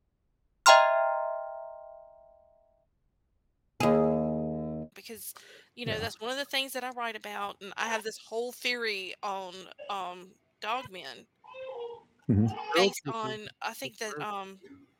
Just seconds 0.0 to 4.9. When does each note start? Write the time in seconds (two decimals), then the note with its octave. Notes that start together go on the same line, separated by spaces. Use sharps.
0.66 D#5 E5 G5 A#5 C6 F6
3.80 D#2 G#4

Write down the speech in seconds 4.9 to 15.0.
Because, you know, Yeah. that's one of the things that I write about, and I have this whole theory on um, dog men Mhm. based on. I think that, um,